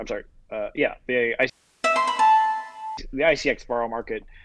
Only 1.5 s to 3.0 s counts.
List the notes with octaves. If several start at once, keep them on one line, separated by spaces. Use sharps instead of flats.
E5
C6
B5
A5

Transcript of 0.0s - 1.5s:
I'm sorry, uh, yeah, the